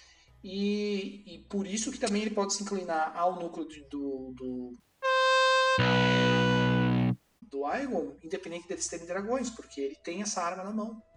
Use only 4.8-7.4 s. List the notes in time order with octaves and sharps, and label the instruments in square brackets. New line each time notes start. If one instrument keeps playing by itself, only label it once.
[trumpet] C5
[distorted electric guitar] B1 [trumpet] B4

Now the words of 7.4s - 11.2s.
do Aegon, independente deles terem dragões, porque ele tem essa arma na mão.